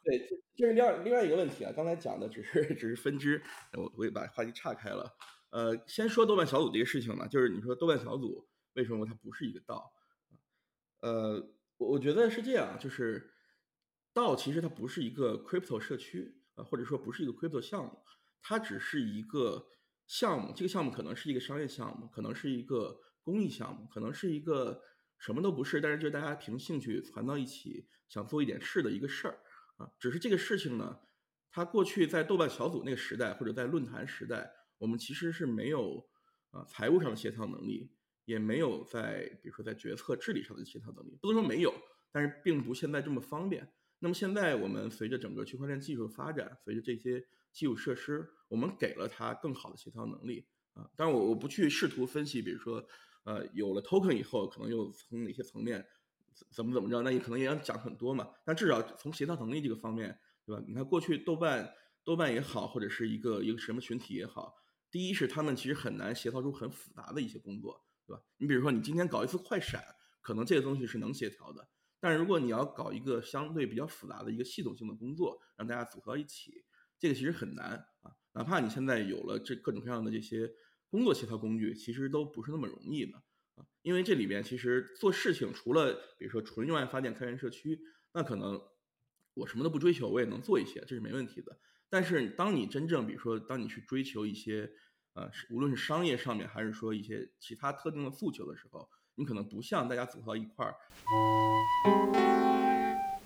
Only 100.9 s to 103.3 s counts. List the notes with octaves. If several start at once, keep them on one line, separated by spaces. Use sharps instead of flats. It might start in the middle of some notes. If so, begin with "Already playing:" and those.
A2 B5
G3 G#3 C4
A3 F#4 G5